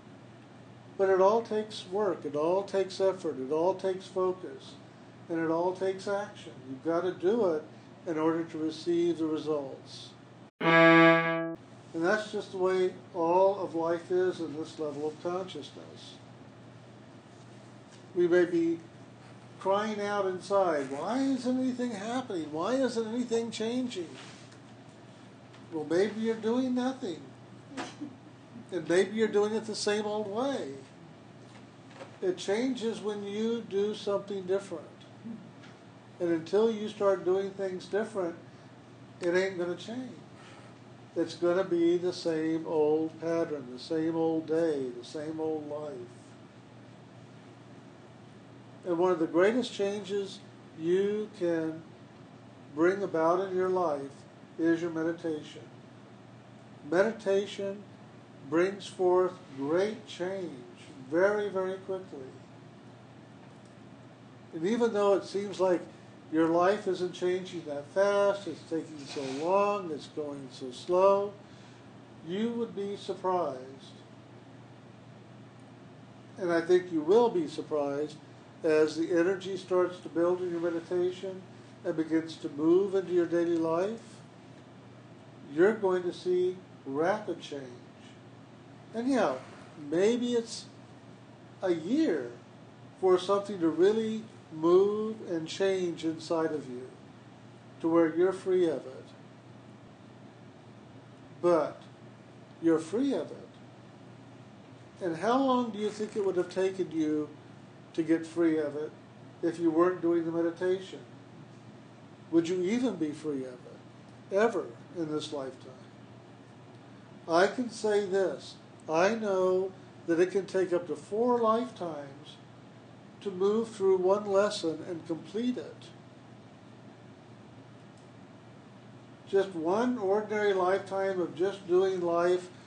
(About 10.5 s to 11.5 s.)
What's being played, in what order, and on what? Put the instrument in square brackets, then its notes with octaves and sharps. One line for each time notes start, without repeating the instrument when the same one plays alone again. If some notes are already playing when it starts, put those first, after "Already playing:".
[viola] E3 E4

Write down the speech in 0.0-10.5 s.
But it all takes work, it all takes effort, it all takes focus, and it all takes action. You've got to do it in order to receive the results.